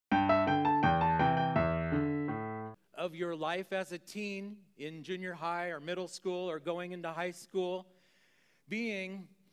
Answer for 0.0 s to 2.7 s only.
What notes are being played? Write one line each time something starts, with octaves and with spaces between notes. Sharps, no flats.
G2 G5
E5
D3 G5
A5
E2 G5
A5
C3 E3 G5
G5
E2 E5
D3
A2